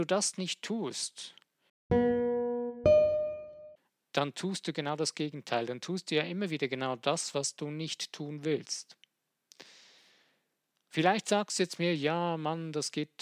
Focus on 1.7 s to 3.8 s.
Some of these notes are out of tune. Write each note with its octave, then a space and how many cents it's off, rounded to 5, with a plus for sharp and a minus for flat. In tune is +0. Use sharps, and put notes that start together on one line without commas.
B3 -40
D#5 -40